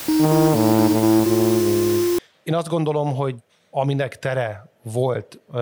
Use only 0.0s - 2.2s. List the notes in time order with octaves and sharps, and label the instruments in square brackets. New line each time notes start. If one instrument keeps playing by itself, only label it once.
[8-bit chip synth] D#4
[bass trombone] D#3
[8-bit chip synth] E4
[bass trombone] A2 [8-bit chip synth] D#4
[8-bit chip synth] D#4
[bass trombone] A2
[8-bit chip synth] E4
[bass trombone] A2 [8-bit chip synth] F4
[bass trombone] G#2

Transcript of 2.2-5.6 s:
Én azt gondolom, hogy aminek tere volt